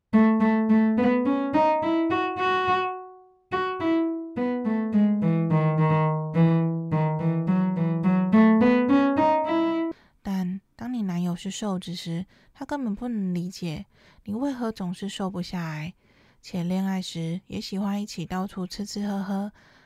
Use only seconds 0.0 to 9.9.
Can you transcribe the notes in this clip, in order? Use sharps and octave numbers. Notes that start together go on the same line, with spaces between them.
A3
A3
A3
B3
C#4
D#4
E4
F#4
F#4
F#4
E4
B3
A3
G#3
E3
D#3
D#3
E3
D#3
E3
F#3
E3
F#3
A3
B3
C#4
D#4
E4